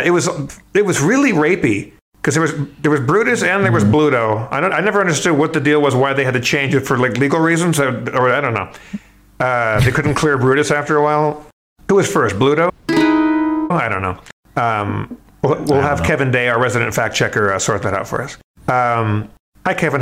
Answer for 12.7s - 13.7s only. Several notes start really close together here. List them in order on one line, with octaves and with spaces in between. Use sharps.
E4 G#4 D#4 B4